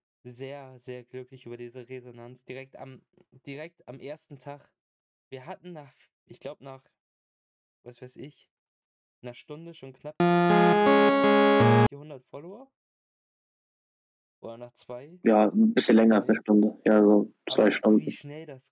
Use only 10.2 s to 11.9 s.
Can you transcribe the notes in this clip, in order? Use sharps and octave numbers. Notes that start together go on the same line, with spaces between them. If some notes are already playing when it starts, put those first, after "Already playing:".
Already playing: F3
G#3
C#4
G#3
A#2